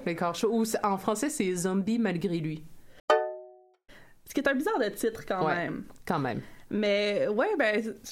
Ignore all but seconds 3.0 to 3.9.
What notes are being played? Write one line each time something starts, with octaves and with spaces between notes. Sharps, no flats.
F#4 A4 D#5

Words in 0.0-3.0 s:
Les corps chauds. Ou en français, c'est Zombie malgré lui.